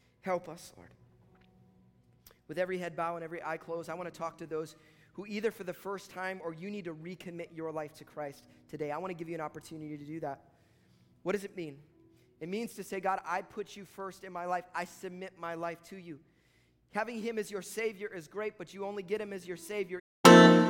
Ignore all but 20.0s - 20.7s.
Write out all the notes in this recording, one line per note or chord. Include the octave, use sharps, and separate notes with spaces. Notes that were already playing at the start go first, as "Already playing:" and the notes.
F3 A3 A#3 C4 D#4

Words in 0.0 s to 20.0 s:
Help us, Lord. With every head bow and every eye closed, I want to talk to those who either for the first time or you need to recommit your life to Christ today. I want to give you an opportunity to do that. What does it mean? It means to say, God, I put you first in my life. I submit my life to you. Having him as your Savior is great, but you only get him as your Savior